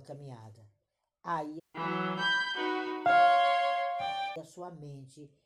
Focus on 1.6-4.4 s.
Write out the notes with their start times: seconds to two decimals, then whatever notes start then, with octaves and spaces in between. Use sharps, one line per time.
1.76 E3 F#3
2.18 B5 G6
2.56 D#4 F#4 B4
3.06 C#5 F5 C6
3.98 D5 G5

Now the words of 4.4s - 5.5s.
a sua mente